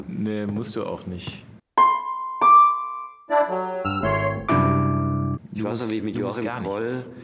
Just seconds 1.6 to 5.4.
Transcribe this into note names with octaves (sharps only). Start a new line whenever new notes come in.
C6
D6
D4 E4 D5
F#3 G4 A4
G2 E6 F6
G#1 A3 E4 C#5 C6
F#2 C3 G3 D4 E4 D6